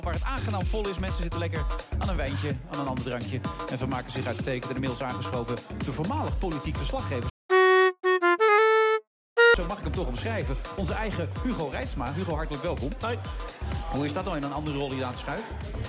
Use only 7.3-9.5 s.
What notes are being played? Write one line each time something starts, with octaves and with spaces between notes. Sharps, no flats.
F#4
F#4
F4
A4
G#4
A4
A#4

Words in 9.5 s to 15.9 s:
zo mag ik hem toch omschrijven. Onze eigen Hugo Reitsma. Hugo, hartelijk welkom. Hoi. Hoe is dat nou in een andere rol die je aan te schuiven?